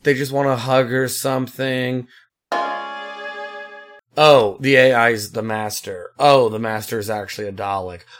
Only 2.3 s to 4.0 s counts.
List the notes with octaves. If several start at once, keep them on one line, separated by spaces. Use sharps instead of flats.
G#3 C#4 F4 G#4 D5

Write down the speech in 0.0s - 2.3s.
they just want to hug or something.